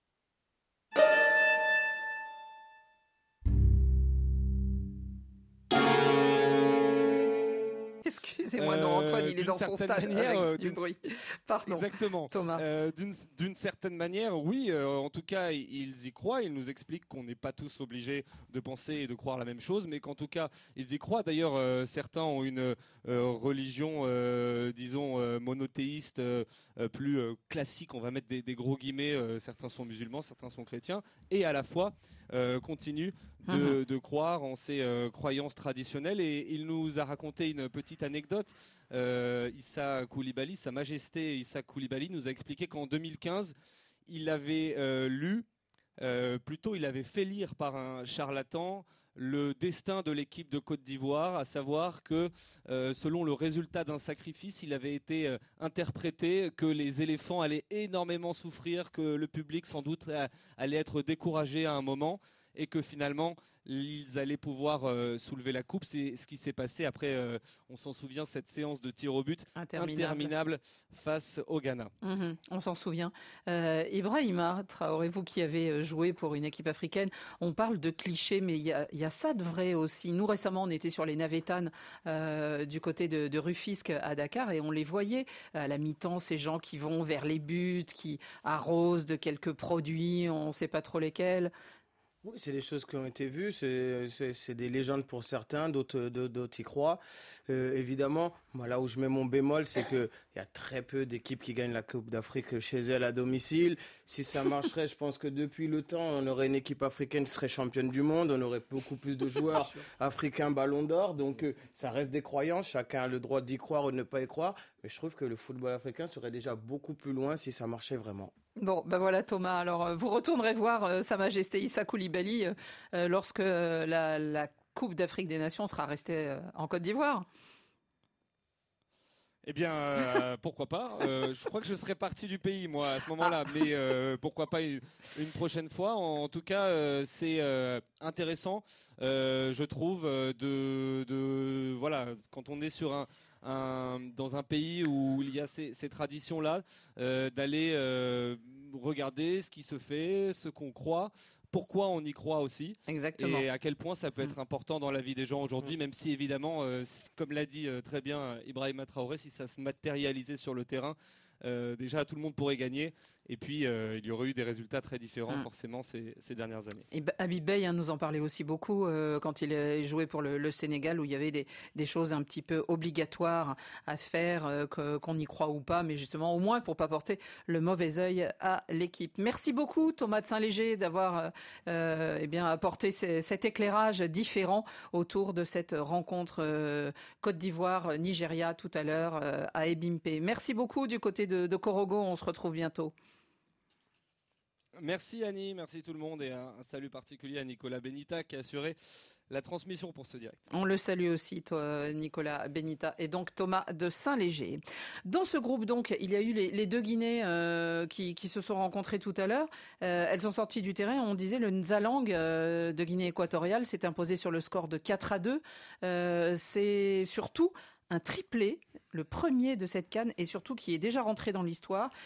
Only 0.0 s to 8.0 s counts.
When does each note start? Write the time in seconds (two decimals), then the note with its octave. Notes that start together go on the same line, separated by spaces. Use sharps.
0.96 A#4 D5 D#5 A5
3.46 C2 G2
5.72 A3 A#3 C#4 F#4 G#4 F5